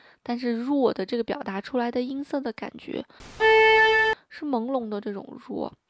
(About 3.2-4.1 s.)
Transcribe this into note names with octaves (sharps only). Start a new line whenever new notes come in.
A4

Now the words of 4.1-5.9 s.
是朦胧的这种弱，